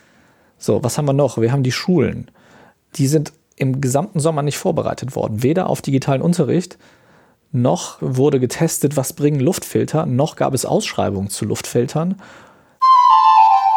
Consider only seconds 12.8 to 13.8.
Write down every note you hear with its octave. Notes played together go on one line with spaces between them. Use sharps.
C6
B5
A5
G5
G5